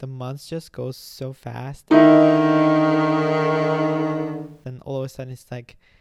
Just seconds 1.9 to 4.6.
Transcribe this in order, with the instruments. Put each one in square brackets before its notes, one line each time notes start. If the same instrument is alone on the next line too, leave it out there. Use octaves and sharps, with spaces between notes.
[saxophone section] D3 D#3 [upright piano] D#4 E4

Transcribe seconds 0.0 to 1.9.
the months just goes so fast,